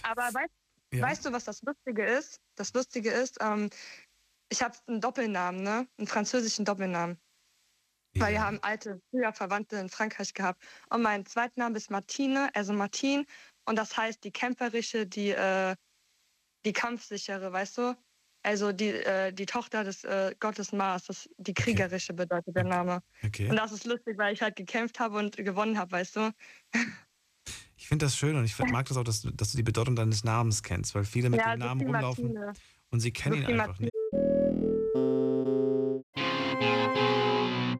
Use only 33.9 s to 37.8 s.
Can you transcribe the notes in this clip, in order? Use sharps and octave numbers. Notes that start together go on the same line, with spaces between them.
A4
E1 C#5
A4
C3
C3 G#4
C#3 F3 C4 C6
A#2 G#4
B2 F#3 G#4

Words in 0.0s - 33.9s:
Aber weißt, Ja. weißt du, was das Lustige ist? Das Lustige ist, ähm, ich habe einen Doppelnamen, ne? einen französischen Doppelnamen. Weil wir haben alte, früher Verwandte in Frankreich gehabt. Und mein zweiter Name ist Martine, also Martine. Und das heißt die kämpferische, die, äh, die kampfsichere, weißt du? Also die, äh, die Tochter des äh, Gottes Mars, das, die kriegerische bedeutet der Name. Okay. Und das ist lustig, weil ich halt gekämpft habe und gewonnen habe, weißt du? Ich finde das schön und ich mag das auch, dass du, dass du die Bedeutung deines Namens kennst, weil viele mit ja, dem Namen rumlaufen Martine. und sie kennen Sophie ihn einfach Martine.